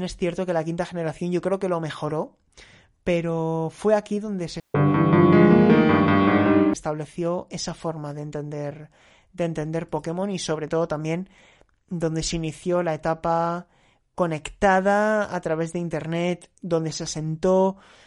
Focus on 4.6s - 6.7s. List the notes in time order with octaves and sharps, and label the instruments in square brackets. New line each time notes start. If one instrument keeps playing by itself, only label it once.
[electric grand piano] G2 [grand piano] D3
[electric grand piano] G2 [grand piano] E3
[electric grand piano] G2 [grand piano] F3
[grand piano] F3 [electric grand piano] G#3
[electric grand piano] A#3
[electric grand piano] D#3 [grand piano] A3
[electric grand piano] G2
G2
[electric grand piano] G#2 [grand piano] D4
[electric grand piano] G3 [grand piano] D#4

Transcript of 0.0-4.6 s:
es cierto que la quinta generación yo creo que lo mejoró, pero fue aquí donde se